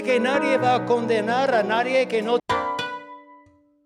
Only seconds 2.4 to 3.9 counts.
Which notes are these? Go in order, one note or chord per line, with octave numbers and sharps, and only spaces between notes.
A#3 C4 D4 B5
B4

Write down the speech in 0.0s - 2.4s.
que nadie va a condenar a nadie que no